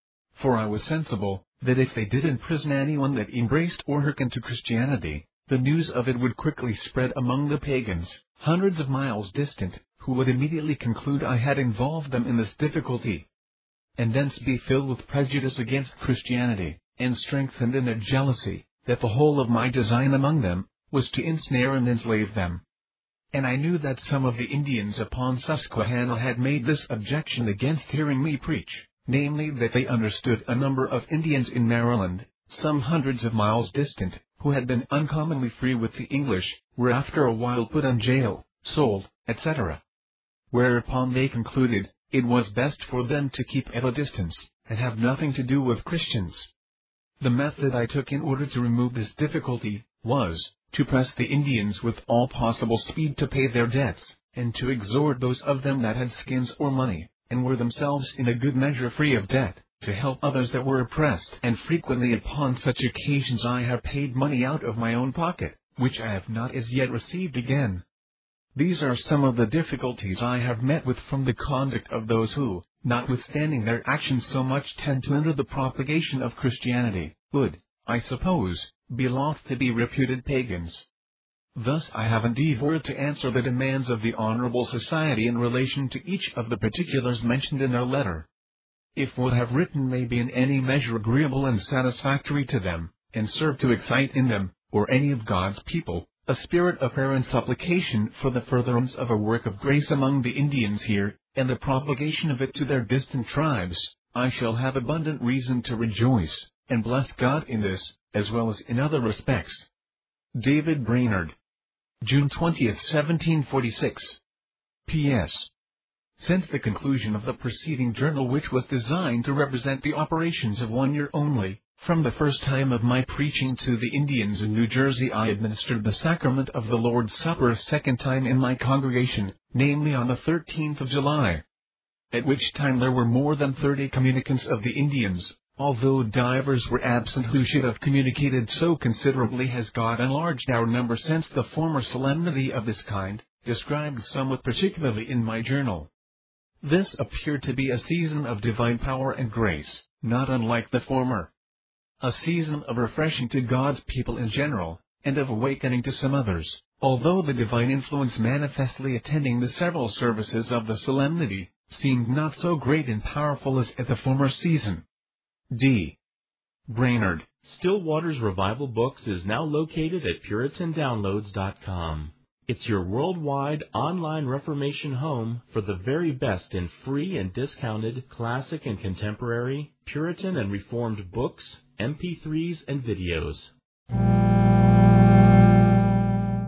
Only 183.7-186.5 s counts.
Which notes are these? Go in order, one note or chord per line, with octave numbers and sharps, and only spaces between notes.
A#1 G3